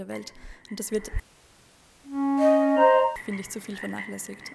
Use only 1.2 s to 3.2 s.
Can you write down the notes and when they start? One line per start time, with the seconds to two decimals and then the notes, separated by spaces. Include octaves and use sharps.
2.07 C#4
2.39 D#5
2.77 C5 A#5